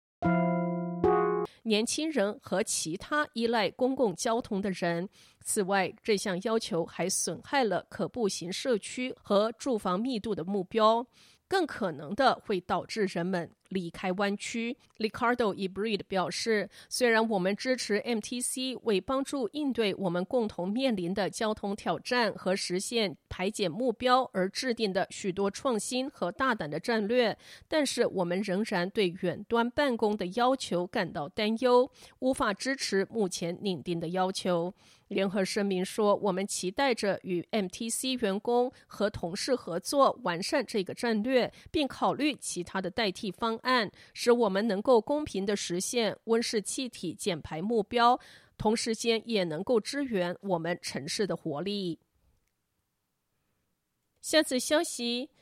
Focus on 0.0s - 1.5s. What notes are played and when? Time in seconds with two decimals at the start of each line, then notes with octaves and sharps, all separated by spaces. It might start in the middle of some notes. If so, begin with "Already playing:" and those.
0.22 F3 E4 E5 F5
1.04 F4 F#4 G#4